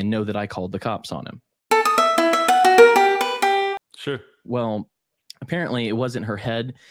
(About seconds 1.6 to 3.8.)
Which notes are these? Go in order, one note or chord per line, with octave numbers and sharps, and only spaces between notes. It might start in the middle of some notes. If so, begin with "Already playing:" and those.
A4
D#6
E5
E4
E5
F#5
F#4
A#4
G4
B4
G4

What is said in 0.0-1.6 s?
and know that I called the cops on him.